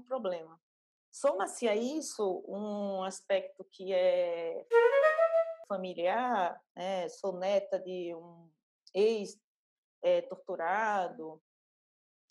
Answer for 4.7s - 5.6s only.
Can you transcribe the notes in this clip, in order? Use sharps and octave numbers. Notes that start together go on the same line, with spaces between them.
A#4
B4
C#5
D#5
E5
E5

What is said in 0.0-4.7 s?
problema. Soma-se a isso um aspecto que é